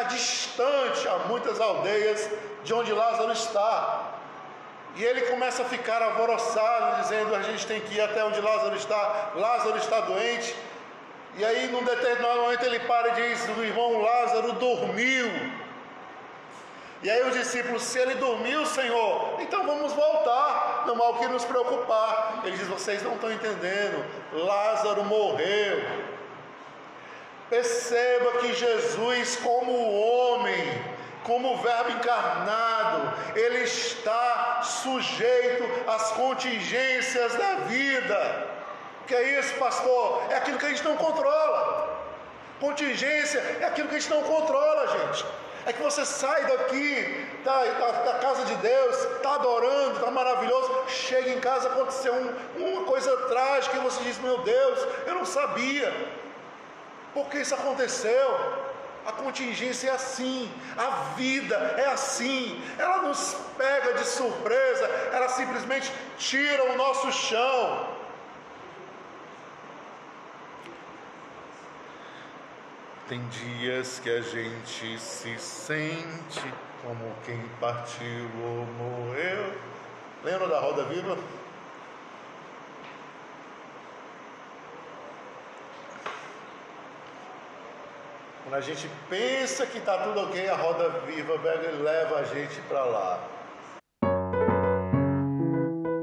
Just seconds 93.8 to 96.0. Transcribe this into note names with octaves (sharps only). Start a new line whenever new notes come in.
F#2 C#5
B4
A4
F#2 B4
B4
C#3 C#5
E3
B4
B4